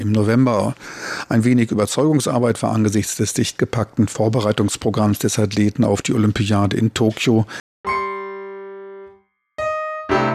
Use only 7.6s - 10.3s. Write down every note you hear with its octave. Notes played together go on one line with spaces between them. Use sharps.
G3 C6 C#7
D#5
G2 C3 A3 D4 E4 G4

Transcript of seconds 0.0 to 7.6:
im November. Ein wenig Überzeugungsarbeit war angesichts des dicht gepackten Vorbereitungsprogramms des Athleten auf die Olympiade in Tokio